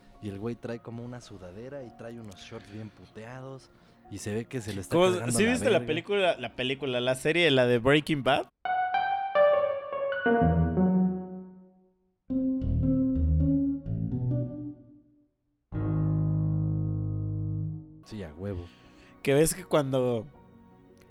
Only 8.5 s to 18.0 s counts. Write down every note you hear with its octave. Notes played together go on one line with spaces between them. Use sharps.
F#5
G5
D5
C#5
C#5
F#6
A#3
E2
F#3
C4
D#1
C4
D#2
C#4
A1
B2
D4
G#1 D#3